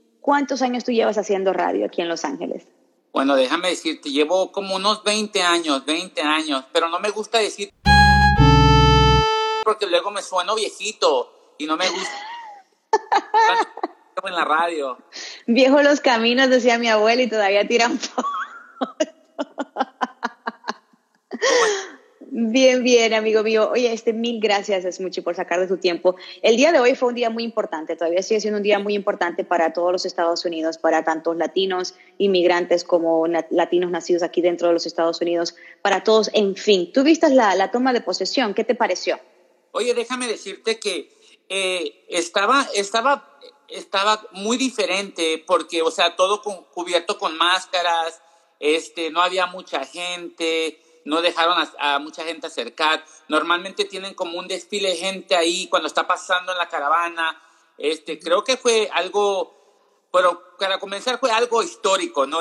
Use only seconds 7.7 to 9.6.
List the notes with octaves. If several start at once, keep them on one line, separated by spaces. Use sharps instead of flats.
C#2 G3 G#5
B1 D3 C#4 A4